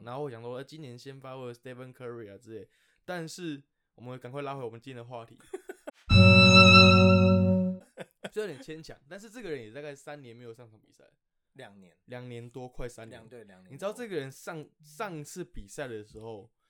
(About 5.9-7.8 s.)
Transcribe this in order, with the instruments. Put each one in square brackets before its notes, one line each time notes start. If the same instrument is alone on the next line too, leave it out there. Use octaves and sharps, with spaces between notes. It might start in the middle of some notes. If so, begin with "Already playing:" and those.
[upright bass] G2 A#2 [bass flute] F#3 [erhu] E6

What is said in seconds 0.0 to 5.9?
嗯然后我想说，呃今年先发或者 Stephen Curry 啊之类。但是我们赶快拉回我们今天的话题，